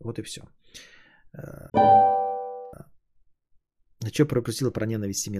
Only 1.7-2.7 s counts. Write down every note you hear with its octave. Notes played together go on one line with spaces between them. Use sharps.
B4 D5 G5